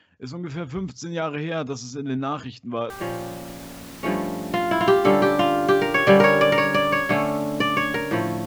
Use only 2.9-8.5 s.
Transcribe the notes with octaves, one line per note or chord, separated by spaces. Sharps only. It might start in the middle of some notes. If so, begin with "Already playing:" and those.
Already playing: G4
A#2 F3 C#4
G2 F3 A3 C#4
F4
E4
F4
G4
D3 G3 C#4 A4
G4
F4
G4
A#4
C#5
D3 G3 C#4 D5
A#4 C#5
D5
A#4
C#5
D5
C#5
D3 A3 C#4
D5
C#5
A#4
A2 F3 A3